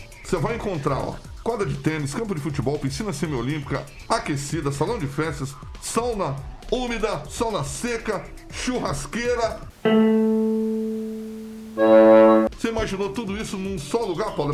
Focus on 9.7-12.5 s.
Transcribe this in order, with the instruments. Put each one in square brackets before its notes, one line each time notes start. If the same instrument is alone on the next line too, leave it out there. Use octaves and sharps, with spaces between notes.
[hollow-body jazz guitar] A3
[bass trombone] A2 [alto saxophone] C#5